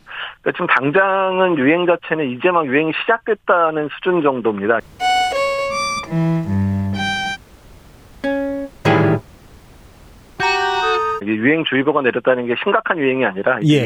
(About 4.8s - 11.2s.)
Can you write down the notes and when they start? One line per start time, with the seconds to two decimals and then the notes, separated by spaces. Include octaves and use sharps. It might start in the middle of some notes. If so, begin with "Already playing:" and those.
5.01 F#5
5.35 C#5
5.74 D6
6.09 E3
6.50 G2
6.97 G5
8.24 C#4
8.85 A2 D#3 E3 G3 E4 G#4
10.40 F#4 G4 A#5 G6
10.82 A4 D#6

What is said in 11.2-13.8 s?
이게 유행 주의보가 내렸다는 게 심각한 유행이 아니라 예.